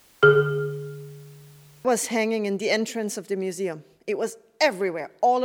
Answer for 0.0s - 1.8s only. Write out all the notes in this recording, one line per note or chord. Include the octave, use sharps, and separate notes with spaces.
D3 G#4 F6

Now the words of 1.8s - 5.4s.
was hanging in the entrance of the museum. It was everywhere, all